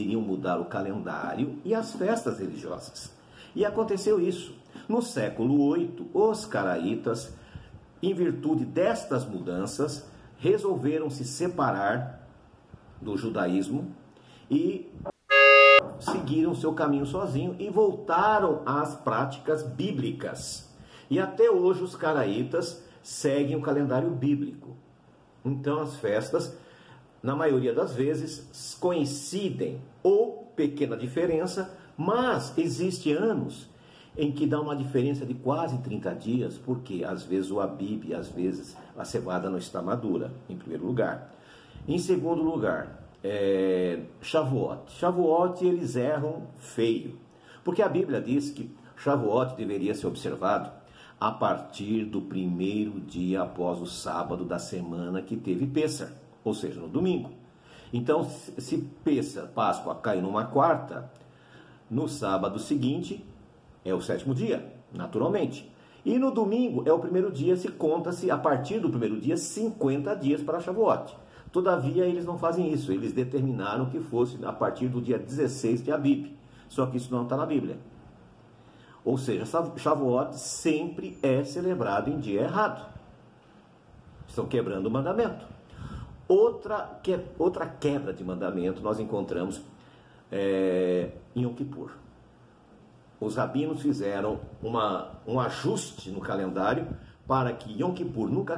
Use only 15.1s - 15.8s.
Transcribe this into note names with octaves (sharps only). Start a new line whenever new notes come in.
G#4 C#5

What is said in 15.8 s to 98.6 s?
seguiram seu caminho sozinho e voltaram às práticas bíblicas. E até hoje os caraítas seguem o calendário bíblico. Então as festas, na maioria das vezes, coincidem ou pequena diferença, mas existe anos em que dá uma diferença de quase 30 dias, porque às vezes o abib, às vezes a cevada não está madura, em primeiro lugar. Em segundo lugar, é, Shavuot. Shavuot eles erram feio, porque a Bíblia diz que Shavuot deveria ser observado a partir do primeiro dia após o sábado da semana que teve Pêssar, ou seja, no domingo. Então, se Pêssar, Páscoa, cai numa quarta, no sábado seguinte é o sétimo dia, naturalmente. E no domingo é o primeiro dia, se conta-se a partir do primeiro dia 50 dias para Shavuot. Todavia, eles não fazem isso, eles determinaram que fosse a partir do dia 16 de Abib. Só que isso não está na Bíblia. Ou seja, Shavuot sempre é celebrado em dia errado. Estão quebrando o mandamento. Outra, que, outra quebra de mandamento nós encontramos é, em Yom Kippur. os rabinos fizeram uma, um ajuste no calendário para que Yom Kippur nunca